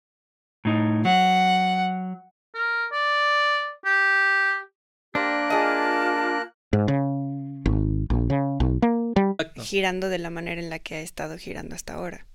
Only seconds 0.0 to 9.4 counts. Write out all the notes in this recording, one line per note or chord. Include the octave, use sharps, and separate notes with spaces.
A2 D#4
F#3 F#5
A#4
D5
G4
A#3 D4 G4 A#4 C5 D5 F#6
F4 G#4 D#5 A5
G#2
C#3
G#1
A#1
C#3
B1
A#3
G3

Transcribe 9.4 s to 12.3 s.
girando de la manera en la que ha estado girando hasta ahora.